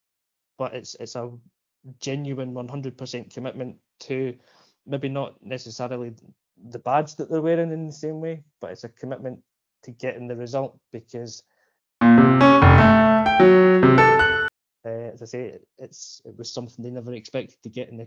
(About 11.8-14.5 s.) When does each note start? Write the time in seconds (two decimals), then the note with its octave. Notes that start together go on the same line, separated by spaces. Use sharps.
12.01 A#2
12.18 C3
12.41 C#4
12.62 F1
12.78 A3
13.26 G5
13.40 F#3
13.83 C3
13.98 A4
14.19 F#6